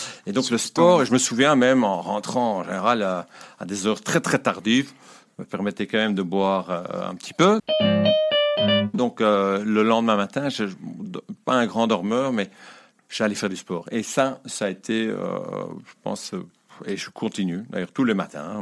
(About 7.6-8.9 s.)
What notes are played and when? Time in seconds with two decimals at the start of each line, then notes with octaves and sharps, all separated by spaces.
7.69 D#5
7.80 G#2 F3 C4 D5
8.05 D#5
8.32 D5
8.57 G#2 D#3 G3 D#5
8.68 D5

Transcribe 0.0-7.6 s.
Et donc le sport, je me souviens même en rentrant en général à, des heures très très tardives, me permettait quand même de boire euh, un petit peu.